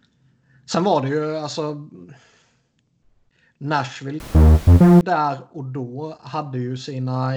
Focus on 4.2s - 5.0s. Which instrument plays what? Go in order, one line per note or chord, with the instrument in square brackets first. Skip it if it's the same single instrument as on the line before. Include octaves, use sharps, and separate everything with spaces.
[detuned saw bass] D#2
F2
F3